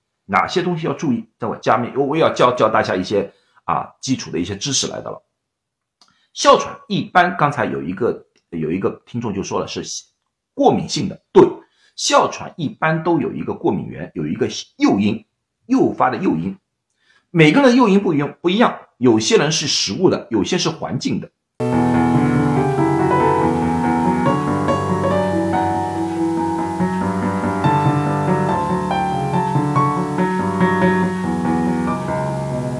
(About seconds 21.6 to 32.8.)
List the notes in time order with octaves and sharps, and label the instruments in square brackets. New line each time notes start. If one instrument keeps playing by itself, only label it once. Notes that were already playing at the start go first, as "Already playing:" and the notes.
Already playing: [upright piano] B2 A4
E2
E2
D3
D3
C#3 G4
F#2 E4
F#2 F#4
B4
F#2 A4
E2
E2
E2
F#3
D3 C#5
G2
G2 C#5
F#3
C#5
F#2 D5
E3
F#2 F#5
F#2
E3
E3
F#2
F#2
F#3
G2
G2
G2
D3 A5
D3
G2
F#3
D2 A5
F#3
F#3 G5
C#3
F#3 A5
D3
D3 C#6
F#3
F#3
G2
F#3
F#3
F#3
E2
E2
F#3
C#2 D6
C#2
C#2
B2